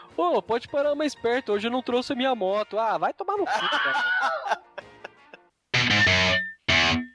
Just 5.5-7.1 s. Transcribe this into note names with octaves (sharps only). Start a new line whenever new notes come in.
B2
G#2
F#2
E2